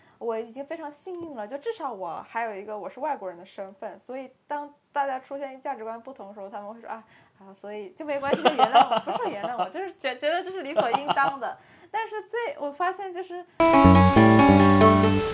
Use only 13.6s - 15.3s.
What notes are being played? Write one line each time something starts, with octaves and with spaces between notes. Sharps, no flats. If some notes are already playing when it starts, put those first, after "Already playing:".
Already playing: E4
C#4
F#2
C#4
A2 G3
C#4
G2
G3
A3
A4